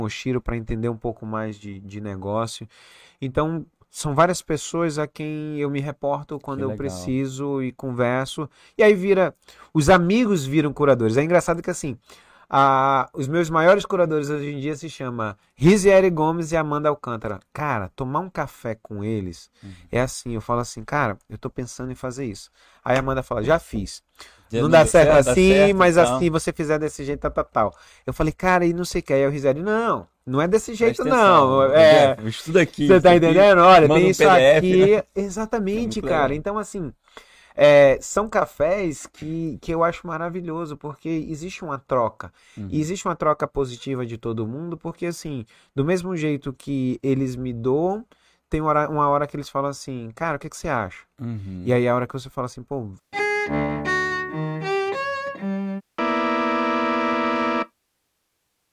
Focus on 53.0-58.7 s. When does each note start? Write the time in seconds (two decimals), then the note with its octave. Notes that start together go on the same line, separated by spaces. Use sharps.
53.13 G#4
53.50 D2
53.85 F#4
54.30 D#3
54.63 G4
54.94 C#5
55.38 G3
55.98 A#3 B3 E4 D5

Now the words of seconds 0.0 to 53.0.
o Chiro para entender um pouco mais de, de negócio. Então, são várias pessoas a quem eu me reporto quando Que eu legal. preciso e converso. E aí vira. Os amigos viram curadores. É engraçado que assim. Ah, os meus maiores curadores hoje em dia se chama Risieri Gomes e Amanda Alcântara. Cara, tomar um café com eles Uhum. é assim, eu falo assim, cara, eu tô pensando em fazer isso. Aí a Amanda fala, já fiz. Já não dá certo dá assim, certo mas tal. assim, você fizer desse jeito, tal, tal, tal. Eu falei, cara, e não sei o que. Aí o Risieri, não, não é desse jeito, Presta não. atenção, É, Estuda aqui. você tá entendendo? Olha, tem um isso PDF, aqui. né? Exatamente, É cara. legal. Então, assim, é, são cafés que, que eu acho maravilhoso, porque existe uma troca. Uhum. E existe uma troca positiva de todo mundo, porque, assim, do mesmo jeito que eles me doam, tem uma hora, uma hora que eles falam assim, cara, o que, que você acha? Uhum. E aí a hora que você fala assim, pô,